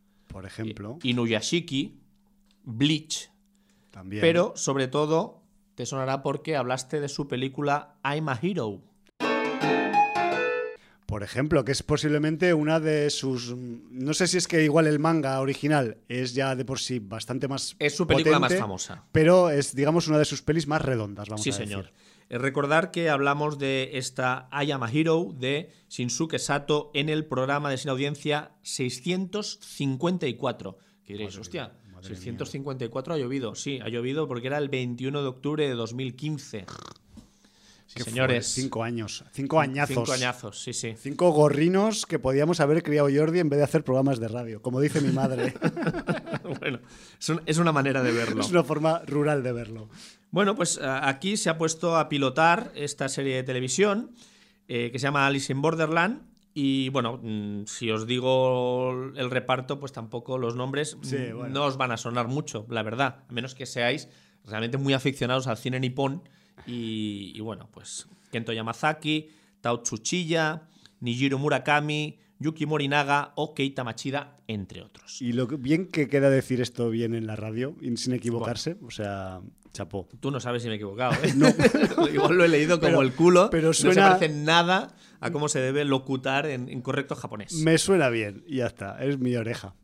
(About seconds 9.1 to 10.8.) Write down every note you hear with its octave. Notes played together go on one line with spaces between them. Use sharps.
B3 D#4 F4 A4 C#5
C4
G#3 C4 D#4 F4 G4 A4
G#5
G#2 G#3 F4
A4 B4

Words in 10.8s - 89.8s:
Por ejemplo, que es posiblemente una de sus. No sé si es que igual el manga original es ya de por sí bastante más. Es su película más famosa. Pero es, digamos, una de sus pelis más redondas, vamos sí, a decir. Sí, señor. Recordar que hablamos de esta I Am a Hero de Shinsuke Sato en el programa de sin audiencia 654. Que diréis, hostia, 654 ha llovido. Sí, ha llovido porque era el 21 de octubre de 2015. Sí, señores. cinco años. Cinco añazos. Cinco añazos, sí, sí. Cinco gorrinos que podíamos haber criado Jordi en vez de hacer programas de radio, como dice mi madre. bueno, es, una manera de verlo. Es una forma rural de verlo. Bueno, pues aquí se ha puesto a pilotar esta serie de televisión eh, que se llama Alice in Borderland. Y bueno, mm, si os digo el reparto, pues tampoco los nombres mm, no os van a sonar mucho, la verdad. A menos que seáis realmente muy aficionados al cine nipón y, bueno, pues Kento Yamazaki, Tao Tsuchiya, Nijiro Murakami, Yuki Morinaga o Keita Machida, entre otros. Y lo bien que queda decir esto bien en la radio, sin equivocarse, o sea, chapó. Tú no sabes si me he equivocado, ¿eh? No. Igual lo he leído como el culo, pero suena... no se parece nada a cómo se debe locutar en, correcto japonés. Me suena bien, y ya está, es mi oreja.